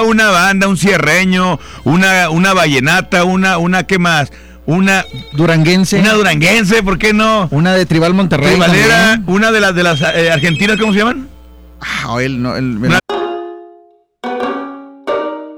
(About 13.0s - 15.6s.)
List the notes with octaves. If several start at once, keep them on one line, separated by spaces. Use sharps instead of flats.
F4 G#4
B3 B4
C#4 G4
D#4 A#4 D5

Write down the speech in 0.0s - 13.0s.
una banda, un cierreño, una, una vallenata, una, una, ¿qué más? Una duranguense. Una duranguense, ¿por qué no? Una de Tribal Monterrey. Tribalera, una de las de las eh, argentinas, ¿cómo se llaman? Ah, el, no, el, una